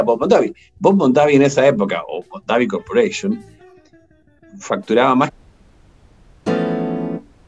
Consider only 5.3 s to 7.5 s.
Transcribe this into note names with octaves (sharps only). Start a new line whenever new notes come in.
E3 F3 A3 B3 C#4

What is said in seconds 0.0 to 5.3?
Bob Mondavi. Bob Mondavi en esa época, o Mondavi Corporation, facturaba más